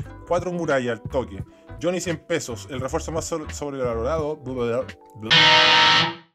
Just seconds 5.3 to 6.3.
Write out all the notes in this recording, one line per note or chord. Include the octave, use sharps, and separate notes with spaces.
E3 D#4